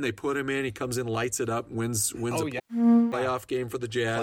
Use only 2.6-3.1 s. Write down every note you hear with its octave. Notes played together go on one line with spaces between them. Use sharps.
A#3